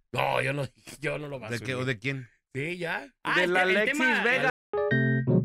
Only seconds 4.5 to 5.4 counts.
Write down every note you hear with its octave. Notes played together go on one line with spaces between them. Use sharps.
G#4 D5
C3 A3 G6 A#6
B2 D3 F3 F#3 G#3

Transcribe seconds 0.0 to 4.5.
No, yo no, yo no lo ¿De basuré. qué o de quién? Sí, ya. Ah, de el la te- el Alexis tema- Vega.